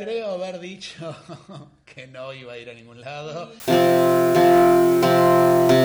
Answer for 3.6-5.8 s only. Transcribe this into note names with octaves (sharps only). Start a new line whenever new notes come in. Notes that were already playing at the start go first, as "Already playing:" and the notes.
C3 F3 C4
C3 F3 C4
C3 F3 C4
C3